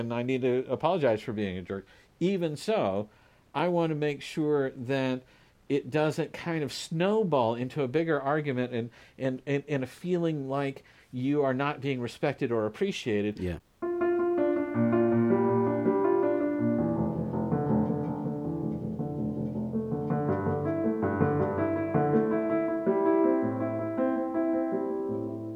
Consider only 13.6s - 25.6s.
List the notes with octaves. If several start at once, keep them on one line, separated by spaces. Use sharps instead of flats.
F4
F4
F4
D4
D4
A#2
F4
A#2
G3
A#2
D4
G3
F4
D4
D4
A#2
E2
F1
F1
F1
D3
F1
D3
D3
D3
E2
F1
F1
D3
F1
F1
F1
A3
D3
D3
G2
D3
E4
A3
G2
D3
G2
E4
E4
D3
A3
E4
E4
E4
G3
E4
C4
A2
E4
E4
C4
C4
E4
C4
G3
C4
A2
E4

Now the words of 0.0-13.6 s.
and I need to apologize for being a jerk. Even so, I want to make sure that it doesn't kind of snowball into a bigger argument and and, and, and a feeling like you are not being respected or appreciated Yeah.